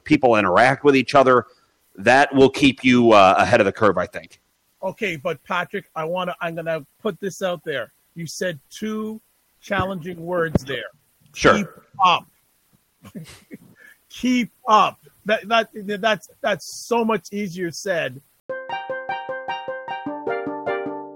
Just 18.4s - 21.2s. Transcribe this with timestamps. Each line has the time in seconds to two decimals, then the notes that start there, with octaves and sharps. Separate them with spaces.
18.50 C5
18.69 G5 A#5
18.90 C5
19.09 G5 A#5
19.29 C5
19.48 G5 A#5
19.68 C5
19.88 G5 A#5
20.06 D4
20.27 G4 A#4 D5 F5
20.47 D4
20.66 G4 A#4 D5 F5
20.86 D4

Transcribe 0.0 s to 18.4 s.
people interact with each other, that will keep you uh, ahead of the curve, I think. Okay, but Patrick, I want to. I'm going to put this out there. You said two challenging words there. Sure. Keep up. keep up. That that that's that's so much easier said